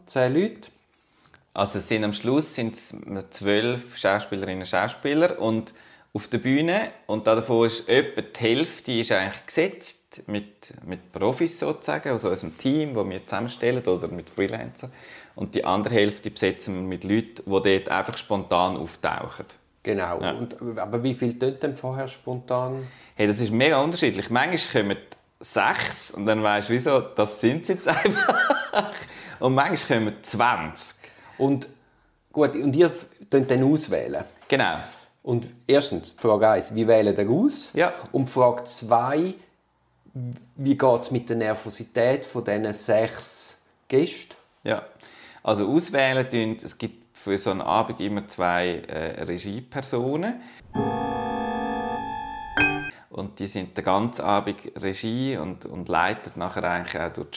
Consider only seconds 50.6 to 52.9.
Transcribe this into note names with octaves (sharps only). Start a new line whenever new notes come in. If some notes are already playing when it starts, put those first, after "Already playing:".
A1 C#3 A#3 B3 G#4 G#5 A5
D3 G4 F#5 G6 D#7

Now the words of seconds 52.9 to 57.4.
und die sind den ganzen Abend Regie und, und leiten nachher eigentlich auch durch die